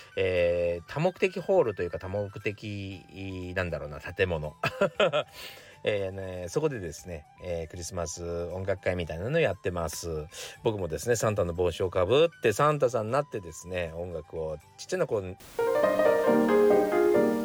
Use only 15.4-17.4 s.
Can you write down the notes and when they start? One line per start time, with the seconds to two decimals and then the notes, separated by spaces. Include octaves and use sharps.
15.59 A#4
15.67 C5
15.75 D5
15.83 G2 C5 D#5
15.99 D#5
16.05 A#4 D5
16.23 C5
16.27 D#3 G3 A#3 A#4 D5
16.49 G#4 C5
16.70 G2 D#4 G4
16.92 F4 G#4
17.14 D#3 G3 A#3 A#4 D5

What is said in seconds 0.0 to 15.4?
えー、多目的ホールというか多目的なんだろうな建物。えーね、そこでですね、えー、クリスマス音楽会みたいなのやってます。僕もですね、サンタの帽子をかぶってサンタさんになってですね、音楽をちっちゃな子